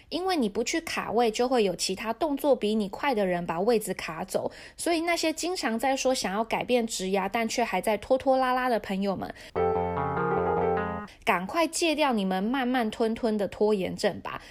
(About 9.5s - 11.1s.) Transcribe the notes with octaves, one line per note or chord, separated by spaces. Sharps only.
F2 G4 A4
F2
C#3
F3 G#4 A#4
G4 A4
F2
G#4 A#4
F2 G4 A4
G#3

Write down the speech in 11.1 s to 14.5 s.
赶快戒掉你们慢慢吞吞的拖延症吧。